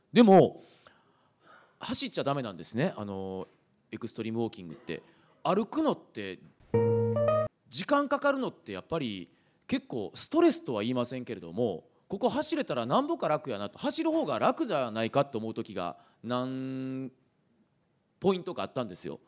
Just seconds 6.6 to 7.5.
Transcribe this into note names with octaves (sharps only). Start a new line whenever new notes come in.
A2 A#4
D5
D#5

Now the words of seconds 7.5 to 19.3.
時間かかるのってやっぱり結構ストレスとは言いませんけれどもここ走れたらなんぼか楽やなと。走る方が楽じゃないかと思う時が何ポイントかあったんですよ。